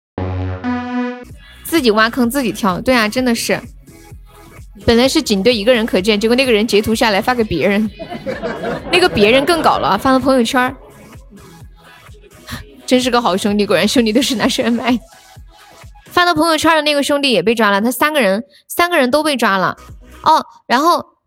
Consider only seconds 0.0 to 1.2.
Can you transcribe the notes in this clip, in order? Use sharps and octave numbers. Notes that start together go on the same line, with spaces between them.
F#2
B3